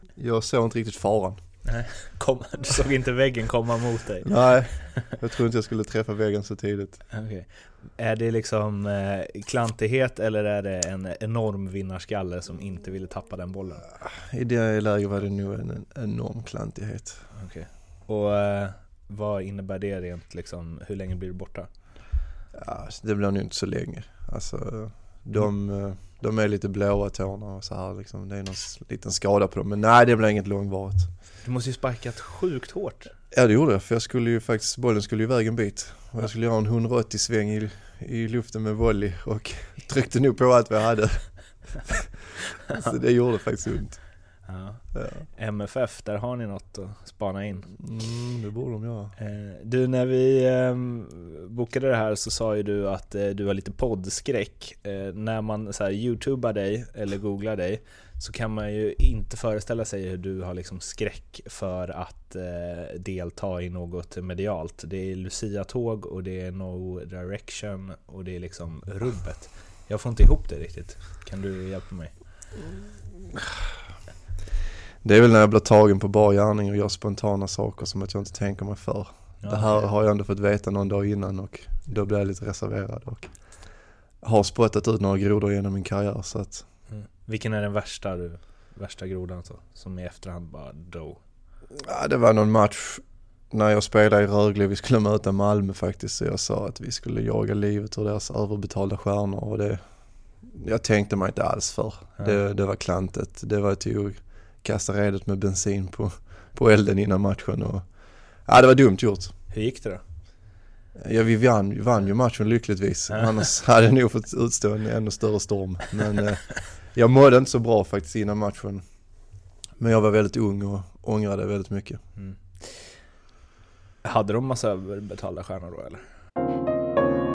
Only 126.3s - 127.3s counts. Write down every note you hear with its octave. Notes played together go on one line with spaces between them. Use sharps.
D#2 C#3 F3 C4 F5
D#5
D#2 C#3 F3 C4 C#5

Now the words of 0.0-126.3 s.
Jag såg inte riktigt faran. Nej, kom, du såg inte väggen komma mot dig? Nej, jag tror inte jag skulle träffa väggen så tidigt. Okej. Är det liksom eh, klantighet eller är det en enorm vinnarskalle som inte ville tappa den bollen? I det läget var det nog en, en enorm klantighet. Okej. Och eh, vad innebär det rent liksom, hur länge blir du borta? Ja, det blir nog inte så länge. Alltså, de, eh, de är lite blåa tårna och så här liksom. Det är någon liten skada på dem. Men nej, det blir inget långvarigt. Du måste ju sparkat sjukt hårt. Ja det gjorde jag, för jag skulle ju faktiskt, bollen skulle ju iväg en bit. Och jag skulle göra en 180 sväng i, i luften med volley och tryckte nog på allt vad jag hade. Så det gjorde faktiskt ont. Ja. MFF, där har ni något att spana in. Mm, det borde de göra. Eh, du, när vi eh, bokade det här så sa ju du att eh, du har lite poddskräck. Eh, när man så här, youtubar dig eller googlar dig så kan man ju inte föreställa sig hur du har liksom skräck för att delta i något medialt. Det är Lucia-tåg och det är No Direction och det är liksom rubbet. Jag får inte ihop det riktigt. Kan du hjälpa mig? Det är väl när jag blir tagen på bar gärning och gör spontana saker som att jag inte tänker mig för. Ja, det här har jag ändå fått veta någon dag innan och då blir jag lite reserverad och har spottat ut några grodor genom min karriär så att Mm. Vilken är den värsta du värsta grodan så, som i efterhand bara dog? Ja, det var någon match när jag spelade i Rögle, vi skulle möta Malmö faktiskt, så jag sa att vi skulle jaga livet ur deras överbetalda stjärnor och det, jag tänkte mig inte alls för. Ja. Det, det var klantet. Det var att kasta redet med bensin på, på elden innan matchen och ja, det var dumt gjort. Hur gick det då? Ja, vi vann, vi vann ju matchen lyckligtvis. Annars hade jag nog fått utstå en ännu större storm. Men eh, jag mådde inte så bra faktiskt innan matchen. Men jag var väldigt ung och ångrade väldigt mycket. Mm. Hade de massa överbetalda stjärnor då eller?